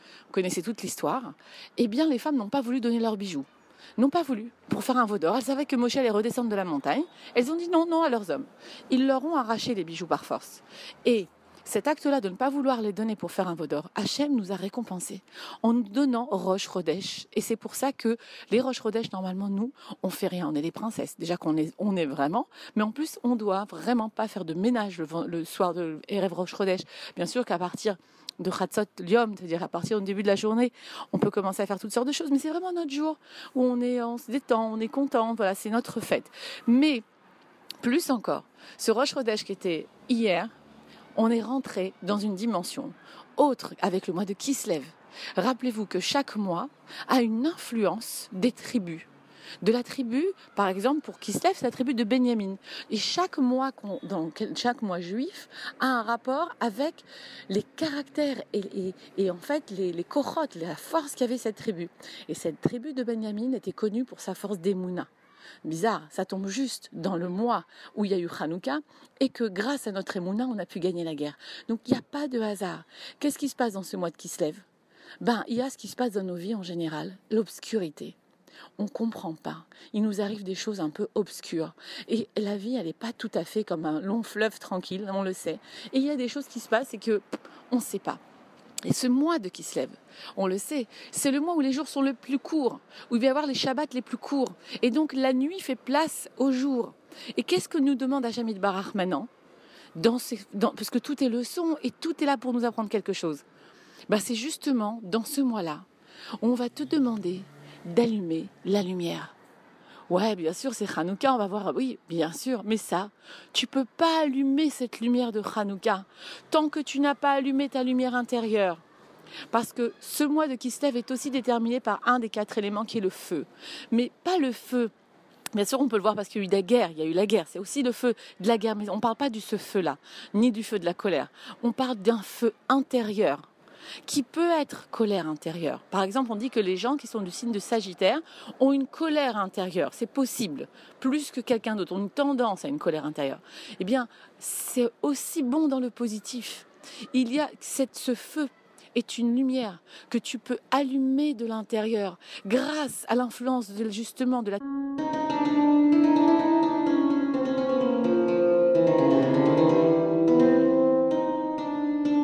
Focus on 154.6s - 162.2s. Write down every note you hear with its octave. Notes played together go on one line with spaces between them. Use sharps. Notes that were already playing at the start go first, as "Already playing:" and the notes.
Already playing: C#4
D#4
D#4
D4
D4
E4
D#4
D4
E4
D#4
D4
C#4
C#4
C4
C#4
C#4
B3
A#3
F3
F3
E3
D#3
C#3
C3
C#3
D3
D#3
E3
G3
B3
C4
D#4
D4
D4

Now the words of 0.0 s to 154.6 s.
vous connaissez toute l'histoire, eh bien les femmes n'ont pas voulu donner leurs bijoux n'ont pas voulu pour faire un veau d'or. Elles savaient que Moshe allait redescendre de la montagne. Elles ont dit non, non à leurs hommes. Ils leur ont arraché les bijoux par force. Et cet acte-là de ne pas vouloir les donner pour faire un veau d'or, nous a récompensés en nous donnant Roche Rodesh. Et c'est pour ça que les Roches Rodesh, normalement, nous, on fait rien. On est des princesses. Déjà qu'on est, on est vraiment. Mais en plus, on doit vraiment pas faire de ménage le, soir de Erev Roche Rodesh. Bien sûr qu'à partir de Khatzot Liom, c'est-à-dire à partir du début de la journée, on peut commencer à faire toutes sortes de choses, mais c'est vraiment notre jour où on est, on se détend, on est content, voilà, c'est notre fête. Mais, plus encore, ce Roche Rodesh qui était hier, on est rentré dans une dimension autre avec le mois de Kislev. Rappelez-vous que chaque mois a une influence des tribus de la tribu, par exemple, pour Kislev, c'est la tribu de Benjamin. Et chaque mois, dans chaque mois juif, a un rapport avec les caractères et, en fait les, les la force qu'avait cette tribu. Et cette tribu de Benjamin était connue pour sa force d'Emouna. Bizarre, ça tombe juste dans le mois où il y a eu Hanouka et que grâce à notre Emouna, on a pu gagner la guerre. Donc il n'y a pas de hasard. Qu'est-ce qui se passe dans ce mois de Kislev Ben, il y a ce qui se passe dans nos vies en général, l'obscurité on ne comprend pas. Il nous arrive des choses un peu obscures. Et la vie, elle n'est pas tout à fait comme un long fleuve tranquille, on le sait. Et il y a des choses qui se passent et que on ne sait pas. Et ce mois de Kislev, on le sait, c'est le mois où les jours sont le plus courts, où il va y avoir les Shabbats les plus courts. Et donc la nuit fait place au jour. Et qu'est-ce que nous demande Hachamid Barach maintenant dans Parce que tout est leçon et tout est là pour nous apprendre quelque chose. Ben, c'est justement dans ce mois-là, on va te demander d'allumer la lumière. Ouais, bien sûr, c'est Hanouka, on va voir. Oui, bien sûr, mais ça, tu peux pas allumer cette lumière de Hanouka tant que tu n'as pas allumé ta lumière intérieure. Parce que ce mois de Kislev est aussi déterminé par un des quatre éléments qui est le feu. Mais pas le feu Bien sûr, on peut le voir parce qu'il y a eu la guerre, il y a eu la guerre, c'est aussi le feu de la guerre, mais on ne parle pas du ce feu-là, ni du feu de la colère. On parle d'un feu intérieur qui peut être colère intérieure. Par exemple, on dit que les gens qui sont du signe de Sagittaire ont une colère intérieure. C'est possible, plus que quelqu'un d'autre, ont une tendance à une colère intérieure. Eh bien, c'est aussi bon dans le positif. Il y a cette, ce feu est une lumière que tu peux allumer de l'intérieur grâce à l'influence justement de la